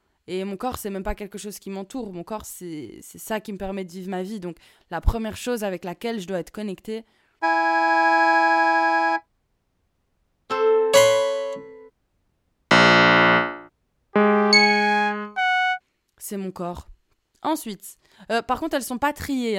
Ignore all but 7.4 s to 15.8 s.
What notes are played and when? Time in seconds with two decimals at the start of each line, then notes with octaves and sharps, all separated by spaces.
7.43 E4 G#5
10.50 C4 A4 C5
10.94 B4 C#5 B5 C6
12.71 A#1
14.16 G#3 G4
14.53 G#5 C#7
15.38 F#5